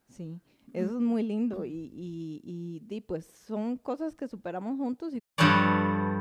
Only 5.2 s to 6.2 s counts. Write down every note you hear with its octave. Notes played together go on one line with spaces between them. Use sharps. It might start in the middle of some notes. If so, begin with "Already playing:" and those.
G2 F3 A4 B4 C#5 D5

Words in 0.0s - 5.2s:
Sí, eso es muy lindo y, y, y di, pues son cosas que superamos juntos y